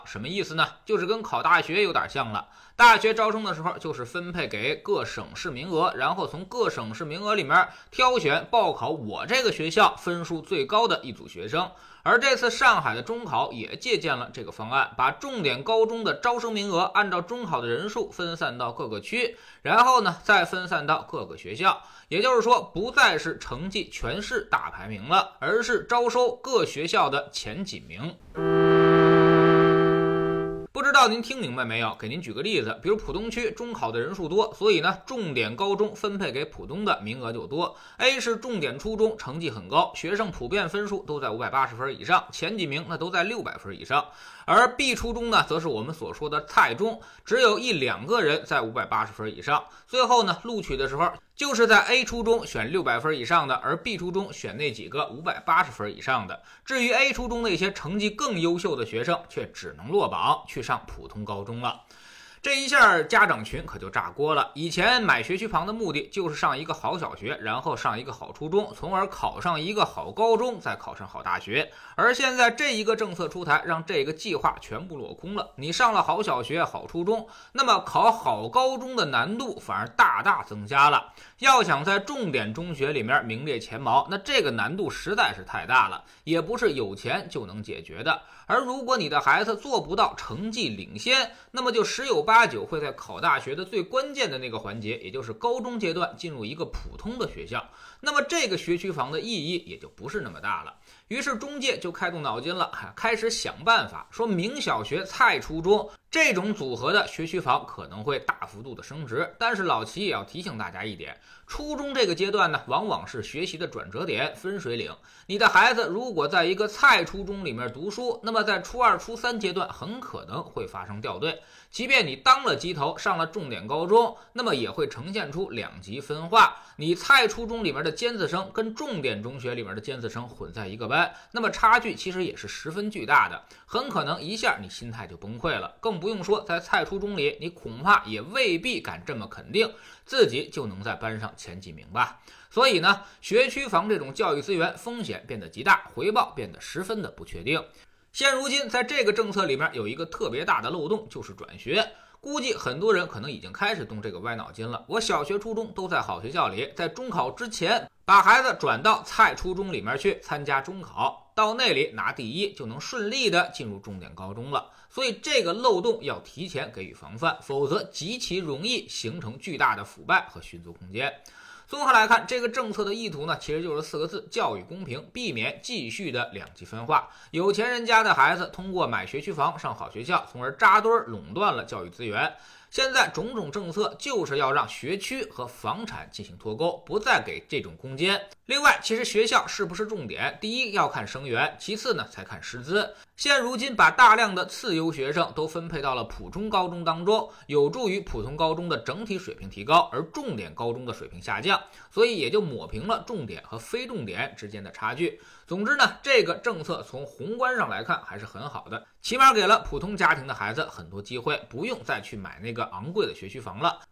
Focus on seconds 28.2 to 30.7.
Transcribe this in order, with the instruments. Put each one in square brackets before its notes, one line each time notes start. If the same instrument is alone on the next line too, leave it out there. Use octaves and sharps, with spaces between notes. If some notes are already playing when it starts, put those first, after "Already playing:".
[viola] E3 G4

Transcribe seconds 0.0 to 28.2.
什么意思呢？就是跟考大学有点像了。大学招生的时候，就是分配给各省市名额，然后从各省市名额里面挑选报考我这个学校分数最高的一组学生。而这次上海的中考也借鉴了这个方案，把重点高中的招生名额按照中考的人数分散到各个区，然后呢再分散到各个学校。也就是说，不再是成绩全市大排名了，而是招收各学校的前几名。